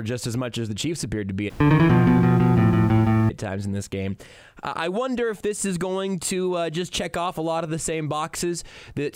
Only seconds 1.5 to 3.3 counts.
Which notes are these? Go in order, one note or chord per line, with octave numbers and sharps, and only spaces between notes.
D3
D#3
E3
B2 F3
B2
B2
B2
A2
A2
A2
A2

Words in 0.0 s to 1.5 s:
just as much as the Chiefs appeared to be